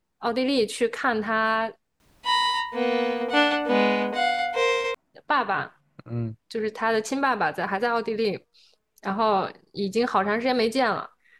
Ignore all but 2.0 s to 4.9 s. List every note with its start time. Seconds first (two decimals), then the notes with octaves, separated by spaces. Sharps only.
2.25 A#5 B5
2.73 A#3 B3
3.30 D4 F#5
3.66 G#3 B3
4.14 F5 F#5
4.54 A#4 C5